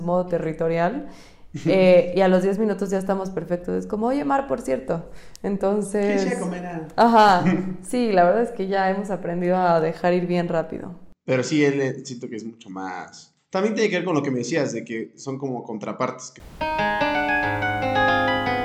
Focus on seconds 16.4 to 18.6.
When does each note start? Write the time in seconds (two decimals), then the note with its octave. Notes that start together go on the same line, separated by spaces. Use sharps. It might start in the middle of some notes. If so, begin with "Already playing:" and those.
16.61 D#4
16.78 G#3
17.01 D4
17.14 F#5
17.28 G#5
17.43 G#2
17.62 F#5
17.82 C4
17.95 G#4
18.08 F4
18.27 B5
18.46 B3